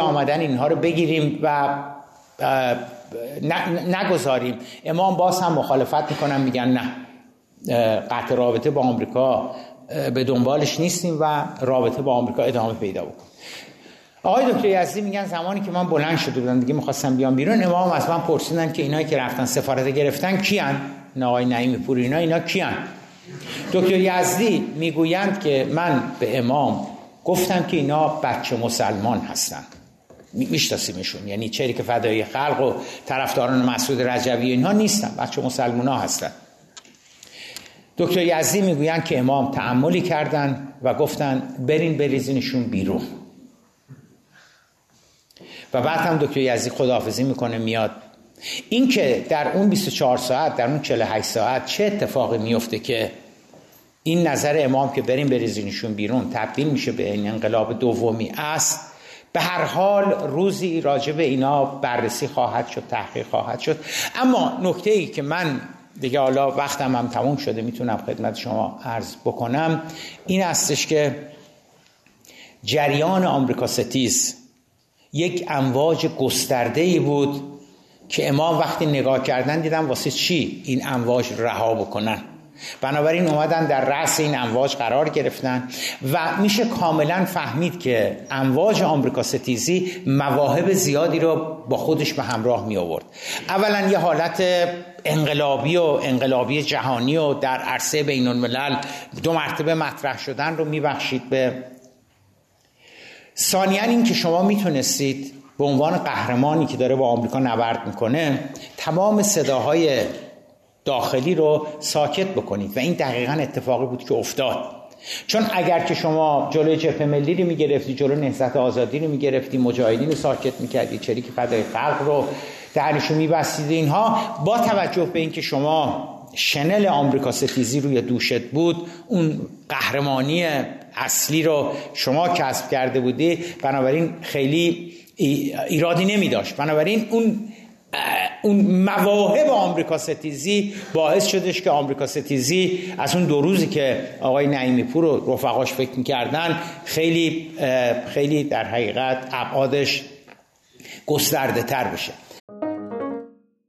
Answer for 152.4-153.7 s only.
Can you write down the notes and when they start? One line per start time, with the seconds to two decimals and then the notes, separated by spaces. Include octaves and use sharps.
152.49 G#3
152.62 G#2 D#4
152.77 G#3
152.91 G#3 A#3
153.00 C#4
153.10 A#3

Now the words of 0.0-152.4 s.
آمدن اینها رو بگیریم و نگذاریم. امام باز هم مخالفت می‌کنن میگن نه قطع رابطه با آمریکا به دنبالش نیستیم و رابطه با آمریکا ادامه پیدا بکن آقای دکتر یزدی میگن زمانی که من بلند شده بودم دیگه می‌خواستم بیام بیرون امام از من پرسیدن که اینایی که رفتن سفارت گرفتن کیان؟ نه آقای نعیم پور اینا اینا کیان؟ دکتر یزدی می‌گویند که من به امام گفتم که اینا بچه مسلمان هستن میشناسیمشون. یعنی چهری که فدای خلق و طرفداران مسعود رجوی اینها نیستن بچه مسلمان ها هستن. دکتر یزدی می‌گویند که امام تعملی کردن و گفتن برین بریزینشون بیرون. و بعد هم دکتر یزدی خداحافظی می‌کنه میاد. این که در اون 24 ساعت در اون 48 ساعت چه اتفاقی میفته که این نظر امام که بریم بریزینشون بیرون تبدیل میشه به این انقلاب دومی است. به هر حال روزی راجع به اینا بررسی خواهد شد تحقیق خواهد شد. اما نکته ای که من دیگه حالا وقتم هم تموم شده می‌تونم خدمت شما عرض بکنم این استش که جریان آمریکا ستیز یک امواج گسترده ای بود که امام وقتی نگاه کردن دیدن واسه چی این امواج رها بکنن. بنابراین اومدن در رأس این امواج قرار گرفتن و میشه کاملا فهمید که امواج آمریکا ستیزی مواهب زیادی رو با خودش به همراه می آورد. اولا یه حالت انقلابی و انقلابی جهانی و در عرصه بین الملل دو مرتبه مطرح شدن رو میبخشید به ثانیا این که شما می‌تونستید به عنوان قهرمانی که داره با آمریکا نبرد می‌کنه تمام صداهای داخلی رو ساکت بکنید و این دقیقا اتفاقی بود که افتاد. چون اگر که شما جلوی جبهه ملی رو می‌گرفتی جلو نهضت آزادی رو می‌گرفتی مجاهدین رو ساکت می‌کردی چری که فدای خلق رو درنشو میبستید اینها با توجه به اینکه شما شنل آمریکا ستیزی روی دوشت بود اون قهرمانی اصلی رو شما کسب کرده بودی بنابراین خیلی ایرادی نمی داشت بنابراین اون اون مواهب آمریکا ستیزی باعث شدش که آمریکا ستیزی از اون دو روزی که آقای نعیمی پور و رفقاش فکر می‌کردن خیلی خیلی در حقیقت ابعادش گسترده تر بشه.